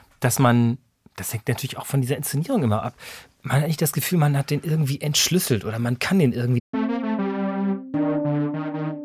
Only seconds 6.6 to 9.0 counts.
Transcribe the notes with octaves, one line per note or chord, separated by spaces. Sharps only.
A3 C4
A#3
A3
G3
D#3 D4
D3
D#3
D#3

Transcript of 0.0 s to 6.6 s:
dass man, das hängt natürlich auch von dieser Inszenierung immer ab, man hat nicht das Gefühl, man hat den irgendwie entschlüsselt oder man kann den irgendwie.